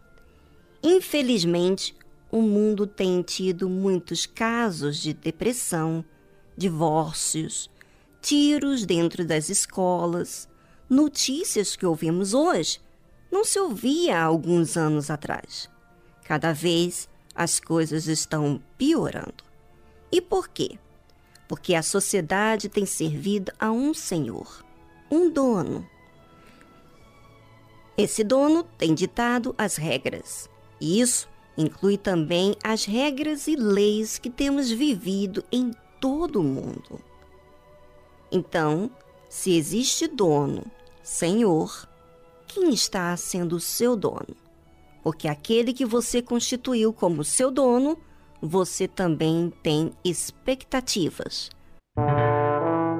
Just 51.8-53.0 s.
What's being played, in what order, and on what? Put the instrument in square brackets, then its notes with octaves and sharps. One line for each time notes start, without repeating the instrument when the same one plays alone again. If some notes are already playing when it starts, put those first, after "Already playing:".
[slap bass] A#2 [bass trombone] D3
[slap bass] C#3
A#2
[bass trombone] E3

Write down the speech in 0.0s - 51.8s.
Infelizmente, o mundo tem tido muitos casos de depressão, divórcios, tiros dentro das escolas, notícias que ouvimos hoje não se ouvia há alguns anos atrás. Cada vez as coisas estão piorando. E por quê? Porque a sociedade tem servido a um senhor, um dono. Esse dono tem ditado as regras isso inclui também as regras e leis que temos vivido em todo o mundo. Então, se existe dono, senhor, quem está sendo o seu dono? Porque aquele que você constituiu como seu dono, você também tem expectativas.